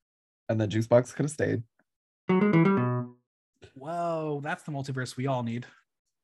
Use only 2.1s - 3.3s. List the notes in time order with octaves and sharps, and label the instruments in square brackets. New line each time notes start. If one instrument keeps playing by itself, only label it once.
[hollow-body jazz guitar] F#3
G#3
E3
G3
B2